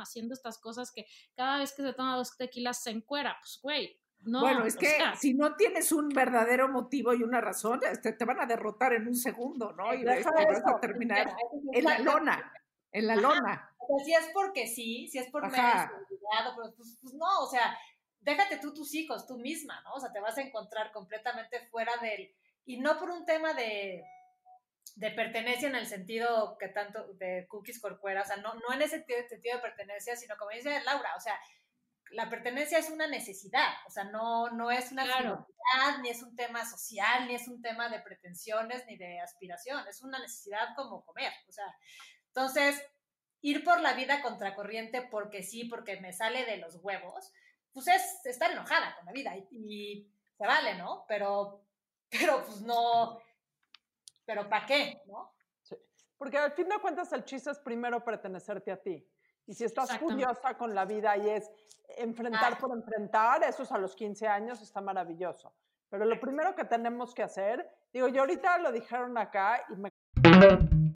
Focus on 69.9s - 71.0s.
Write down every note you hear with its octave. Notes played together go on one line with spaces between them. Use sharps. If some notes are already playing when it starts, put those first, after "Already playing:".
C3
E3
F#3
G3
F#3
D#3
D#3